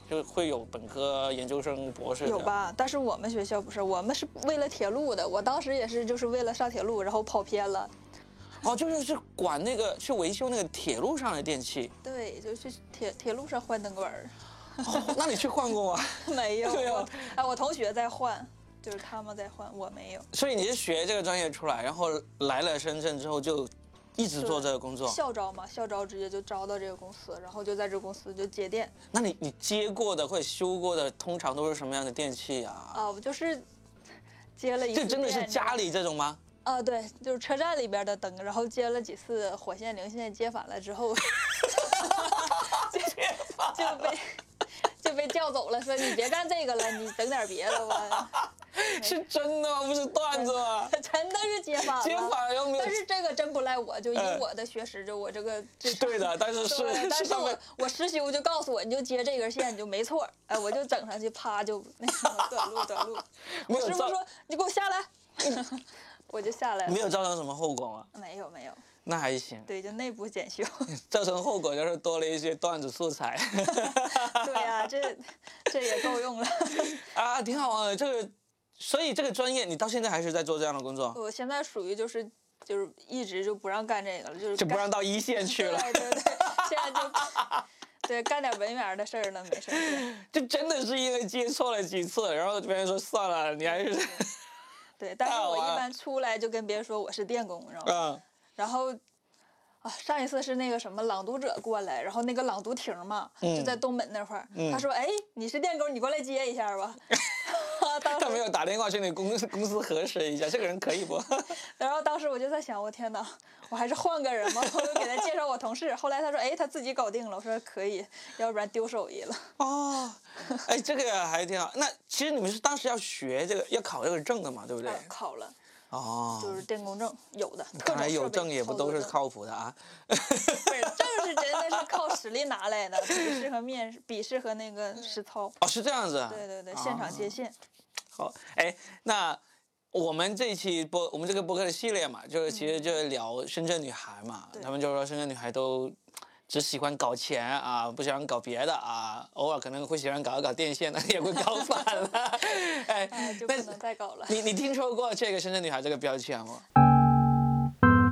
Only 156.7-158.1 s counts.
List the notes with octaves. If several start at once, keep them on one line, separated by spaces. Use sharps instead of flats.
D2 C#3 A#3 G5 G#5 E6
F2 G#2 B3 C6 E6 G6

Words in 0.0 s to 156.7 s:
就会有本科、研究生、博士有？吧？但是我们学校不是，我们是为了铁路的。我当时也是，就是为了上铁路，然后跑偏了。哦，就是是管那个去维修那个铁路上的电器。对，就去铁铁路上换灯管儿。哦， 那你去换过吗？没有，对啊哎，我同学在换，就是他们在换，我没有。所以你是学这个专业出来，然后来了深圳之后就一直做这个工作。校招嘛，校招直接就招到这个公司，然后就在这公司就接电。那你你接过的或者修过的，通常都是什么样的电器啊？啊，我就是接了一次这真的是家里这种吗？啊，对，就是车站里边的灯，然后接了几次火线、零线接反了之后，就就被就被叫走了，说你别干这个了，你整点别的吧。是真的吗？不是段子吗？真的是接反了，接反了又没有但是这个真不赖我，就以嗯我的学识，就我这个是对的，但是 是，但是我我师兄就告诉我，你就接这根线，你就没错。哎，我就整上去，啪就那什么短路短路。我师傅说你给我下来，我就下来了。没有造成什么后果吗？没有没有，那还行，对，就内部检修。造成后果就是多了一些段子素材。对呀、这这也够用了。啊，挺好玩的。这个，所以这个专业你到现在还是在做这样的工作，我现在属于就是就是一直就不让干这个了，就是就不让到一线去了。对对对，现在就对干点文员的事儿了，没事就真的是因为接错了几次，然后别人说算了，你还是对，但是我一般出来就跟别人说我是电工，然后嗯然后啊，上一次是那个什么朗读者过来，然后那个朗读亭嘛，嗯就在东本那块儿，他说：“哎，你是电工，你过来接一下吧。”，他没有打电话去那公司公司核实一下，这个人可以不？然后当时我就在想，我天哪，我还是换个人吧，我就给他介绍我同事。后来他说：“哎，他自己搞定了。”我说：“可以，要不然丢手艺了。哦，哎，这个还挺好。那其实你们是当时要学这个，要考这个证的嘛，对不对？啊考了，哦，就是电工证有的，各看来有证也不都是靠谱的啊。不是证是真的是靠实力拿来的，笔 试和面试，笔试和那个实操。哦，是这样子啊。对对对，现场接线。好，哎，那我们这一期播我们这个播客的系列嘛，就是其实就是聊深圳女孩嘛，对他们就说深圳女孩都只喜欢搞钱啊，不喜欢搞别的啊，偶尔可能会喜欢搞一搞电线的，也会搞反了。哎哎，就不能再搞了。你你听说过这个深圳女孩这个标签吗？